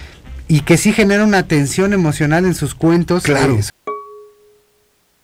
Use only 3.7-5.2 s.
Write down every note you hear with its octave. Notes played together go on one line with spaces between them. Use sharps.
G#4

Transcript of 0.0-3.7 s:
y que sí genera una tensión emocional en sus cuentos, claro. Eh,